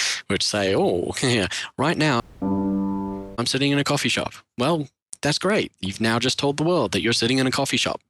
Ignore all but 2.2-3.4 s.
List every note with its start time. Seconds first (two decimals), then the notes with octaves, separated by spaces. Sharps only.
2.42 G2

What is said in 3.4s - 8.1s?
I'm sitting in a coffee shop." Well, that's great. You've now just told the world that you're sitting in a coffee shop.